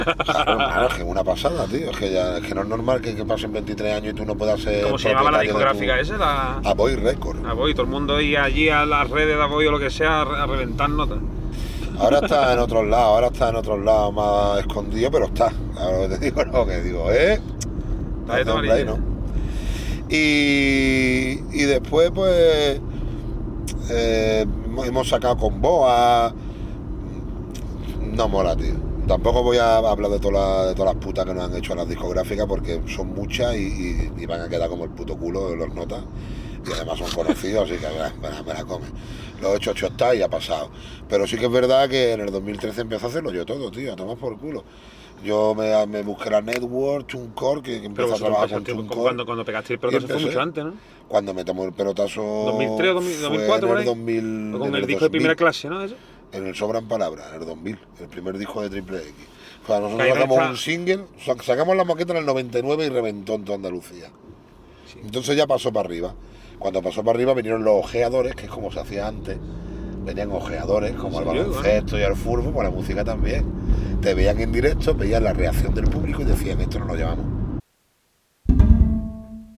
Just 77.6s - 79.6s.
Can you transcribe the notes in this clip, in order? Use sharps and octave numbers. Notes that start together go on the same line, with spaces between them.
C4
G#3
A#3
A3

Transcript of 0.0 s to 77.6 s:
Es que una pasada, tío. Es que, ya, es que no es normal que, que pasen 23 años y tú no puedas ser. ¿Cómo se llamaba la discográfica tu- esa? La... Aboy Record. Aboy, todo el mundo iba allí a las redes de Aboy o lo que sea a reventar notas. Ahora está en otros lados, ahora está en otros lados más escondido, pero está. Ahora lo te digo, no, que digo, ¿eh? Está. ¿no? Y, y después, pues, eh, hemos- sacado con Boa. No mola, tío. Tampoco voy a hablar de todas las, de todas las putas que nos han hecho a las discográficas porque son muchas y, y- y van a quedar como el puto culo de los notas. Y además son conocidos, así que me la, me la- me comen. Los 8 8 está y ha pasado. Pero sí que es verdad que en el 2013 empecé a hacerlo yo todo, tío, a tomar por culo. Yo me, me busqué la Network, TuneCore, que, que empecé a trabajar con cuando, cuando pegaste el pelotazo fue mucho antes, ¿no? Cuando me tomó el pelotazo. 2003 o 2000, fue 2004 en el ahí. 2000, O con en el el disco de primera 2000. clase, ¿no? Eso. En el Sobran Palabras, en el 2000, el primer disco de Triple X. O sea, nosotros sacamos está- un single, sa- sacamos la maqueta en el 99 y reventó en toda Andalucía. Entonces ya pasó para arriba. Cuando pasó para arriba vinieron los ojeadores, que es como se hacía antes. Venían ojeadores, como al baloncesto y al fútbol, pues la música también. Te veían en directo, veían la reacción del público y decían, esto no lo llevamos.